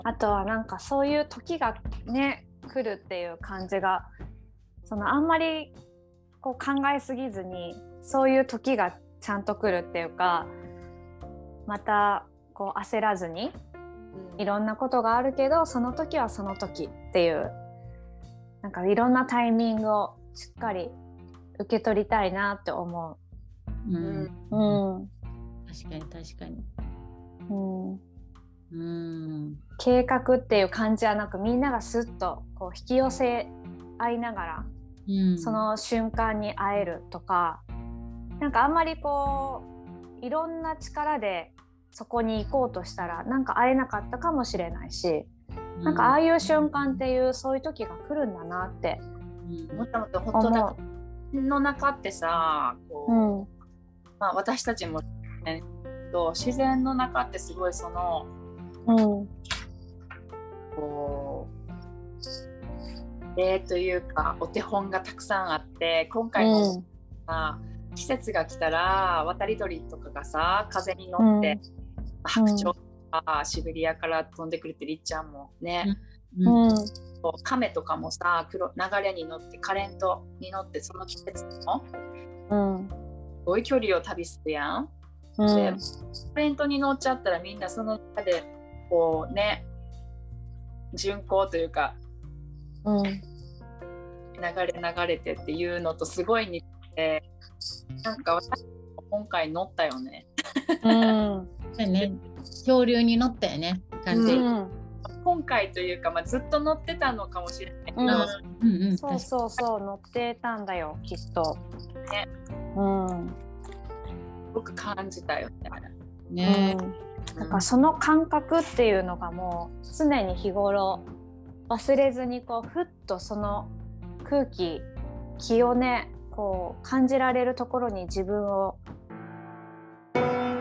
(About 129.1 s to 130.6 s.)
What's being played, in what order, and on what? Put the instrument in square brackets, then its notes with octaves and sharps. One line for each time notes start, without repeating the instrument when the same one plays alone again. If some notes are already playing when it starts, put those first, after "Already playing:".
Already playing: [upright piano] A#1 A2 E3 A3
[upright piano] F#1 F#2 C#3 F#3 [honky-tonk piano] B3